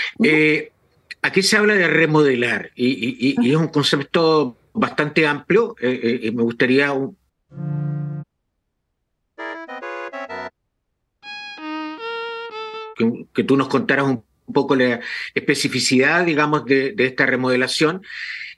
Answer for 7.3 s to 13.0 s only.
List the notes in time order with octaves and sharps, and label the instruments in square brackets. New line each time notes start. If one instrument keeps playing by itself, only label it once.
[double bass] D3 F3
[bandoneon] E4 G#4 A#4 D5
E4
B3 C4 D#5
F4 G#4 B4 C#5
C4 C#4 C#5 E5
F#2 B3 A#4 E5 A5
[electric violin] G#5
D#4
A#4
A4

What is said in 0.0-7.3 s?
eh, aquí se habla de remodelar y, y es un concepto bastante amplio. Eh, eh, y me gustaría